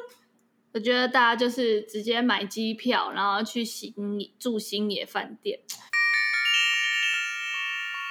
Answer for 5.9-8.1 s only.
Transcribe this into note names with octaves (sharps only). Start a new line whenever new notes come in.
D6 A#6 D7
A6 C#7
F6 A6 C#7
F7
E7 G7
D6
G7
F7
E7 G7
F6
C#6
C#6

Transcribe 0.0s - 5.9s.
我觉得大家就是直接买机票，然后去新住新野饭店，